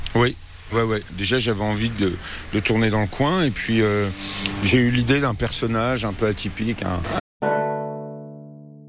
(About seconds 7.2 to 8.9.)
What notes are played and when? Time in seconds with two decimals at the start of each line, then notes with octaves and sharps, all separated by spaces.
7.42 D3 A3 F#4 B4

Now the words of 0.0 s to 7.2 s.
Oui. Déjà, j'avais envie de, tourner dans le coin. Et puis, euh, j'ai eu l'idée d'un personnage un peu atypique,